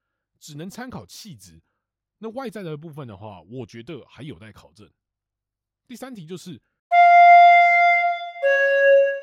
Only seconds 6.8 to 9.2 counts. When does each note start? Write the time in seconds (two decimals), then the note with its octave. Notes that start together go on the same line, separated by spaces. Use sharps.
6.91 F5
8.42 C#5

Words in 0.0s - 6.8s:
只能参考气质。那外在的部分的话，我觉得还有待考证。第三题就是